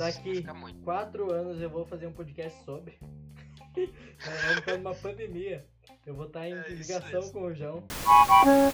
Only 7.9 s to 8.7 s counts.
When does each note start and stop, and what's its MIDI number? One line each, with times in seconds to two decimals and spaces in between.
8.06 8.22 80
8.06 8.22 83
8.06 8.22 85
8.29 8.42 79
8.29 8.42 83
8.29 8.42 85
8.44 8.66 61
8.44 8.66 73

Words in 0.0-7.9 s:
Daqui significa muito. quatro anos eu vou fazer um podcast sobre. Nós vamos estar numa pandemia. Eu vou estar em É isso ligação com o João.